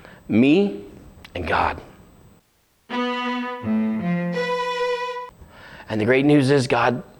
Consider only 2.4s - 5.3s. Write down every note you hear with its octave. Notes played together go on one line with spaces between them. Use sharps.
B3
A2
F3
B4